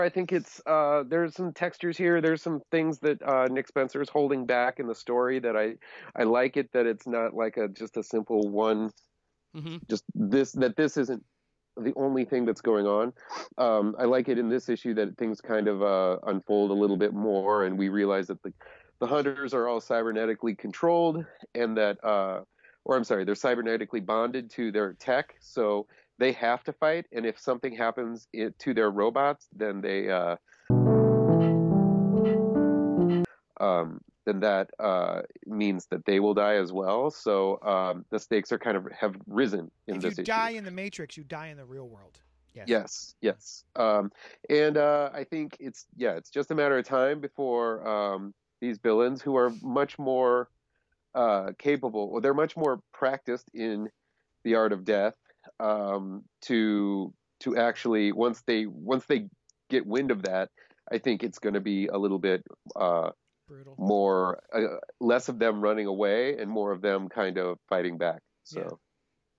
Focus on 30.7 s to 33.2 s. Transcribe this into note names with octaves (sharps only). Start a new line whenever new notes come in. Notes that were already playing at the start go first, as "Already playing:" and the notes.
Already playing: B2 D3 G3
A3
E3
G3
A3
D4
F3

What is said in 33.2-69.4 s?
um, then that uh, means that they will die as well. So um, the stakes are kind of have risen in if this you issue. die in the Matrix, you die in the real world. Yes. Yes, yes. Um, and uh, I think it's yeah, it's just a matter of time before um, these villains, who are much more uh, capable, well, they're much more practiced in the art of death, um, to to actually once they once they get wind of that, I think it's going to be a little bit uh, Brutal. more uh, less of them running away and more of them kind of fighting back. So, Yeah.